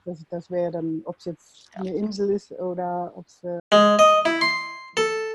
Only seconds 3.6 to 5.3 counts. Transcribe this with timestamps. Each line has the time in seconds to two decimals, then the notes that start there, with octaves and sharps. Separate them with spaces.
3.72 G#3
3.99 D#5
4.25 E4
4.41 C6
4.97 A4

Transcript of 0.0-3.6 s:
Das, das wäre ja dann, ob es jetzt eine Insel ist oder ob es äh,